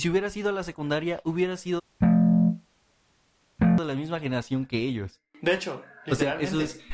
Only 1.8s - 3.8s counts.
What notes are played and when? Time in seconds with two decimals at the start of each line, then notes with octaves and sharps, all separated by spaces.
2.02 F3 A3
3.61 F3 A3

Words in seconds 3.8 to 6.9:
de la misma generación que ellos. De hecho, O sea, eso, es,